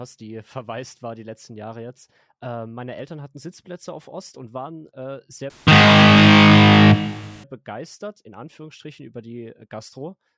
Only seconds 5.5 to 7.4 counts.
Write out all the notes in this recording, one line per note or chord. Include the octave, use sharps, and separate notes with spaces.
G#2 D#3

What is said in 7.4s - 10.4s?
begeistert, in Anführungsstrichen, über die Gastro,